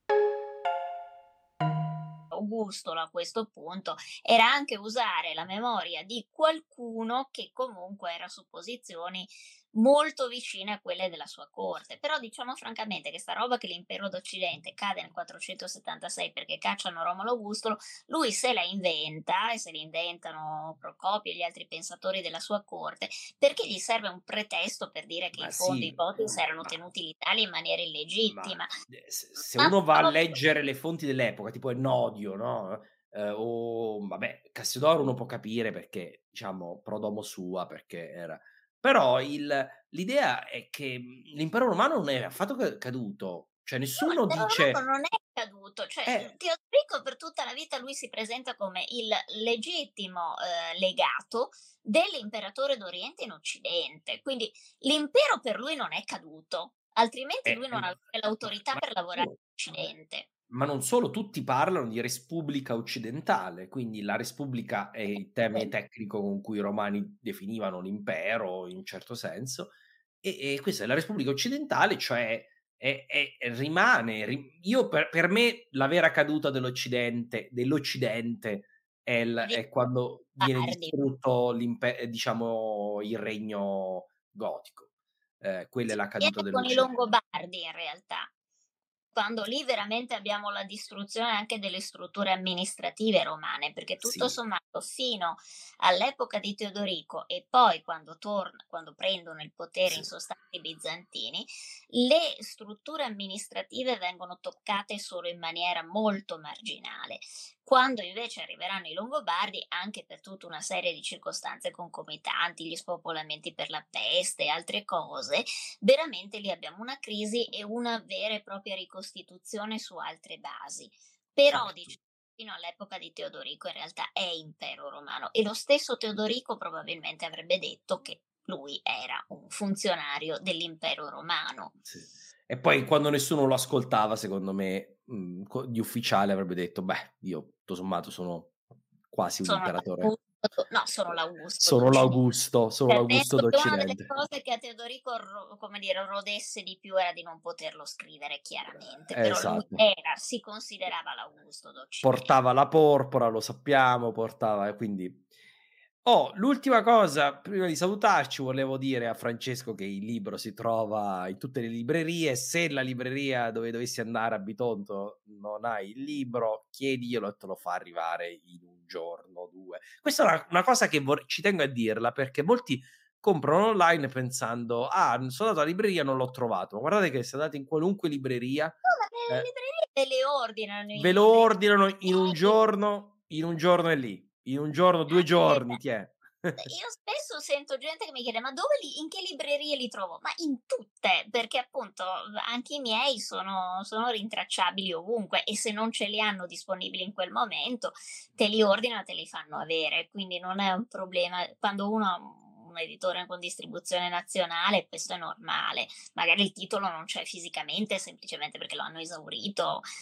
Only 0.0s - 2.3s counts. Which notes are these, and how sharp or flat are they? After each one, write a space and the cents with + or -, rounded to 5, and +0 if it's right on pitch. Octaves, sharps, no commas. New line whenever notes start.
G#4 +5 C#5 +0 G#5 +0
C5 +45 F5 +0 A5 -40
D#3 +5 F5 +0 B5 +0